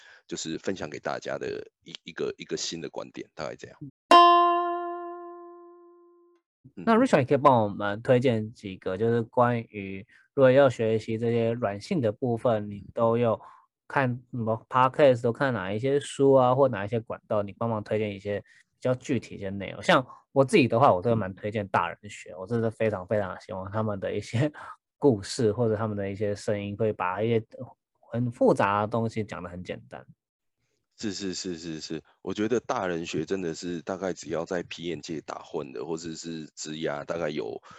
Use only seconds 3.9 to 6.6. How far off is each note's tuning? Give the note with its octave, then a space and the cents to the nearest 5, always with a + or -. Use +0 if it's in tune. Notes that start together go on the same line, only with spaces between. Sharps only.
F4 -10